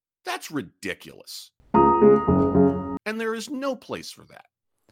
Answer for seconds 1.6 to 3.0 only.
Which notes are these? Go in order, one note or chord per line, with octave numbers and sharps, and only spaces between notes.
C#2 A#5 D#6
C#3 G#3
F#1
F#2 C#3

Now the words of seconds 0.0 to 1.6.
That's ridiculous.